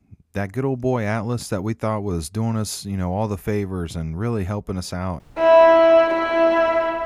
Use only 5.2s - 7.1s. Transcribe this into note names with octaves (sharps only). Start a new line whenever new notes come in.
E4
E4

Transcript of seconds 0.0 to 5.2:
that good old boy Atlas that we thought was doing us, you know, all the favors and really helping us out.